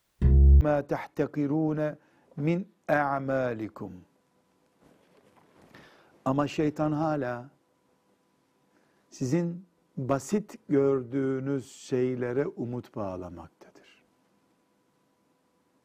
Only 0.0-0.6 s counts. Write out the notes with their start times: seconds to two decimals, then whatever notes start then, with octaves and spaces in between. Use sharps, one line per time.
0.22 C#2